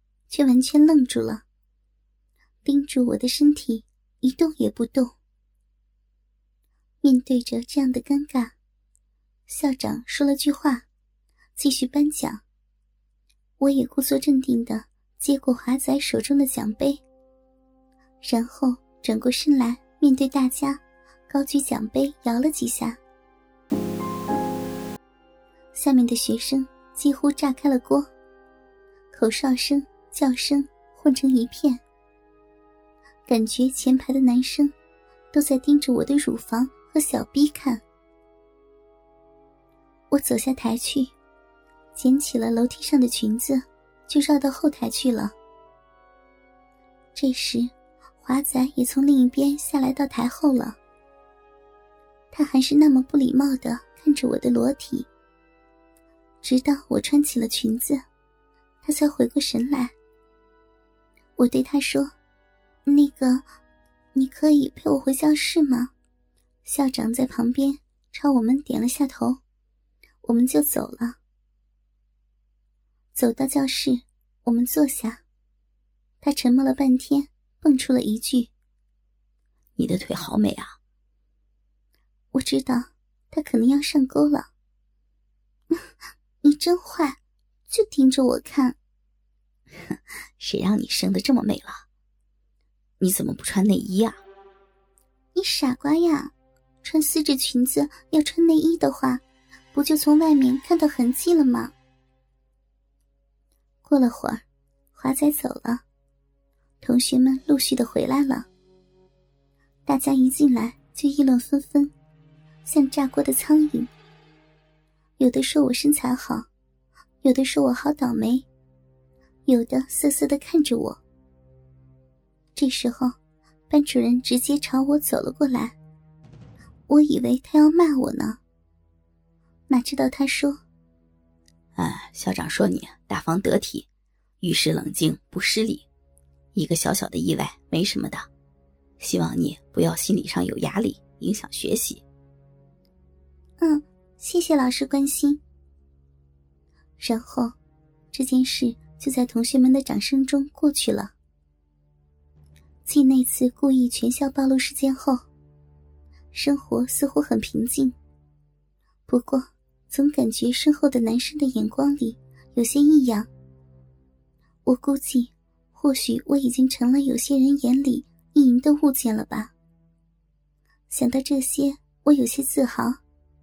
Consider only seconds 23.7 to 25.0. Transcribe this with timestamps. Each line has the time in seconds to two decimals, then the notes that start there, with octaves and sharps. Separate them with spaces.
23.72 G#2 F3 G#3 C4
24.00 C6
24.28 G#2 F3 G#3 C4 G#5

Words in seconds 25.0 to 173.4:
下面的学生几乎炸开了锅，口哨声、叫声混成一片。感觉前排的男生都在盯着我的乳房和小逼看。我走下台去，捡起了楼梯上的裙子，就绕到后台去了。这时，华仔也从另一边下来到台后了。他还是那么不礼貌的看着我的裸体。直到我穿起了裙子，他才回过神来。我对他说：“那个，你可以陪我回教室吗？”校长在旁边朝我们点了下头，我们就走了。走到教室，我们坐下。他沉默了半天，蹦出了一句：“你的腿好美啊。”我知道他肯定要上钩了。你真坏，就盯着我看。谁让你生的这么美了？你怎么不穿内衣啊？你傻瓜呀！穿丝质裙子要穿内衣的话，不就从外面看到痕迹了吗？过了会儿，华仔走了，同学们陆续的回来了。大家一进来就议论纷纷，像炸锅的苍蝇。有的说我身材好，有的说我好倒霉，有的瑟瑟的看着我。这时候，班主任直接朝我走了过来，我以为他要骂我呢，哪知道他说：“啊，校长说你大方得体，遇事冷静不失礼，一个小小的意外没什么的，希望你不要心理上有压力，影响学习。嗯，谢谢老师关心。然后，这件事就在同学们的掌声中过去了。继那次故意全校暴露事件后，生活似乎很平静。不过，总感觉身后的男生的眼光里有些异样。我估计，或许我已经成了有些人眼里意淫的物件了吧。想到这些，我有些自豪。